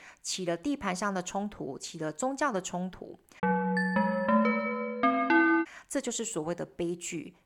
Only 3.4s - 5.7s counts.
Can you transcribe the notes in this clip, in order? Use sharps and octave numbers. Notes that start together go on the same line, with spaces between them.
F#3
A6
G#3
A3
B4
C4
E4